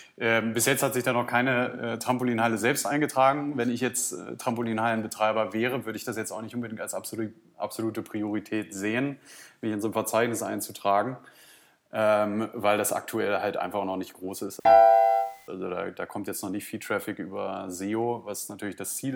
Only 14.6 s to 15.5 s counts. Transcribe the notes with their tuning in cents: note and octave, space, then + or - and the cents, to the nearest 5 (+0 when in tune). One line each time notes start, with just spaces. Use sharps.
B4 -20 E5 +35 G5 -5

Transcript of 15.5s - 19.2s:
Also da, da kommt jetzt noch nicht viel Traffic über SEO, was natürlich das Ziel